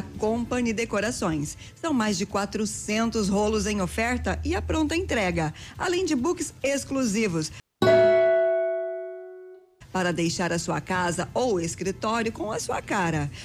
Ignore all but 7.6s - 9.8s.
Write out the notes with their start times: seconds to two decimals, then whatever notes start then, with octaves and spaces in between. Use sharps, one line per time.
7.82 F#4 E5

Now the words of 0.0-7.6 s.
Company Decorações. São mais de 400 rolos em oferta e a pronta entrega, além de books exclusivos